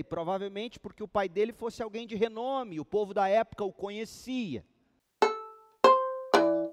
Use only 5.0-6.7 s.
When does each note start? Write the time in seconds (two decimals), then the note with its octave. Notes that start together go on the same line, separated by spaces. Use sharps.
5.22 A4
5.84 C5
6.34 E3 D5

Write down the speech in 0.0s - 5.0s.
Provavelmente porque o pai dele fosse alguém de renome, o povo da época o conhecia.